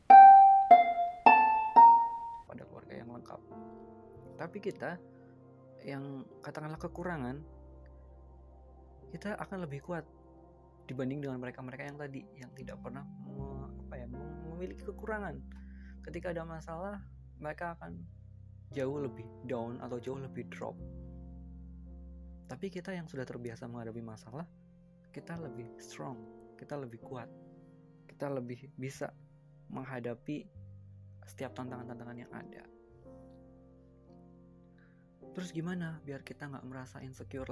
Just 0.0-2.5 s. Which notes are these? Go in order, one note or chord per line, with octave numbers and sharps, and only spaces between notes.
G5
F5
A5
A#5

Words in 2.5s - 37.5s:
ada keluarga yang lengkap. Tapi kita yang katakanlah kekurangan kita akan lebih kuat dibanding dengan mereka-mereka yang tadi yang tidak pernah apa ya memiliki kekurangan. Ketika ada masalah mereka akan jauh lebih down atau jauh lebih drop. Tapi kita yang sudah terbiasa menghadapi masalah, kita lebih strong, kita lebih kuat, kita lebih bisa menghadapi setiap tantangan-tantangan yang ada. Terus gimana biar kita nggak merasa insecure